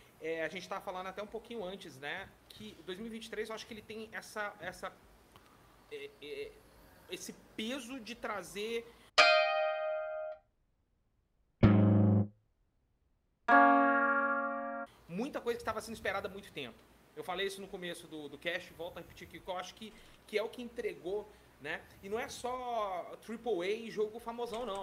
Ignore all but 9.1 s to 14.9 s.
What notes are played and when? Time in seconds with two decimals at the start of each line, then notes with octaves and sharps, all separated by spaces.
9.18 D#5 F5 G5
11.63 G#2 F#3
13.48 A#3 C#4